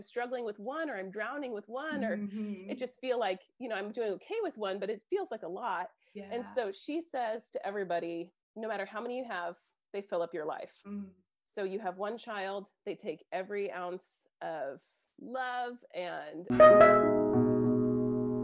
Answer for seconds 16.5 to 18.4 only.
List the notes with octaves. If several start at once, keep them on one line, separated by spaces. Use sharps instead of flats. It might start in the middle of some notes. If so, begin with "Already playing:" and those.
Already playing: B2
D#5
G#3
E5
D#4
B2
B2